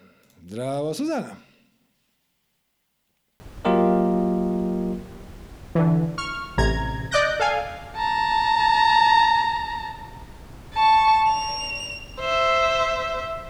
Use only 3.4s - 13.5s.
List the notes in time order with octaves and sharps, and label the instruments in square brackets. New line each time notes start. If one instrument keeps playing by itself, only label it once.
[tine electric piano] F#3 A#3 F4 G4 A#4 D#5
[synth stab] D3 E3
C#6 F6
A1 C3 A#5 G#6
D5 D#5 D6 F#6 G6 A#6
A4 F5 G#5
[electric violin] A5 A#5
[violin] A5 C#6
F7
C5 E5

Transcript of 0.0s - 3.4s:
Zdravo, Suzana.